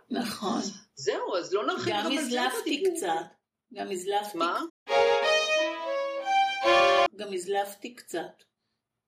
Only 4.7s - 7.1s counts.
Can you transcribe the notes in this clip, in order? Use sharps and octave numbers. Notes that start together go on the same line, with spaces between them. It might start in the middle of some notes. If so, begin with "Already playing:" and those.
G#4 A#4 C#5 F5
D#5
E4
C#5
G5
F4 G4 C#5 D5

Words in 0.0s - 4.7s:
נכון. זהו, אז לא נרחיב גם הזלפתי. קצת. גם הזלפתי, מה?